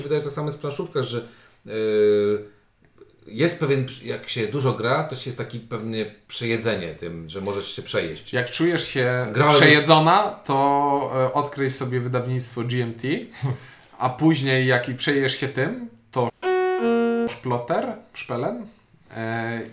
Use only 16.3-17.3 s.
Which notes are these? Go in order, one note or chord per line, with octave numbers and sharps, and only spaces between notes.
F#4
A#3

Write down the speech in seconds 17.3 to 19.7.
szploter, szpelen. E, i